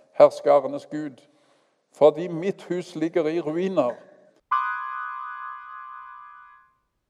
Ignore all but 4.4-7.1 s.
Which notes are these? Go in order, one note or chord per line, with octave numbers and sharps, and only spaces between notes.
B5 C6 D6 D#6 F#6 G#6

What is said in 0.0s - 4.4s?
herskarenes Gud? Fordi mitt hus ligger i ruiner